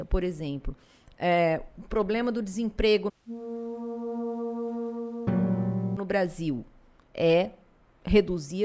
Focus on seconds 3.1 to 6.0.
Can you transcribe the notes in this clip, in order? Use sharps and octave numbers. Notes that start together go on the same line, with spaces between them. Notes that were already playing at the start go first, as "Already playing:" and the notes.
A#3
A#2 F#3 G3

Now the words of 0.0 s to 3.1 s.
por exemplo, é, o problema do desemprego